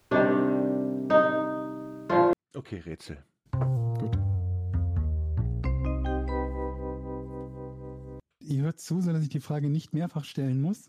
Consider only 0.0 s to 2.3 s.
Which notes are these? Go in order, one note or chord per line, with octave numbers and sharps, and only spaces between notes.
C3 D#3 G3 D4
D#4
A#2 F3 F4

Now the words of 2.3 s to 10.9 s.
okay, Rätsel. Ihr hört zu, so dass ich die Frage nicht mehrfach stellen muss.